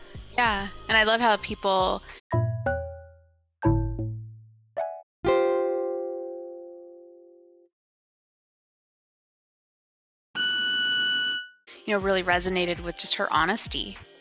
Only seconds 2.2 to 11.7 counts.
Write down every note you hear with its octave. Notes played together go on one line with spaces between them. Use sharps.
G2 A#2 E5 B5 G#6 A#6
E2 C#5 G5 F6 F#6
G1 A2 E4 C#5 A5 G6
A2
D5 E5 F#5 G#5
F4 G4 C5
F#6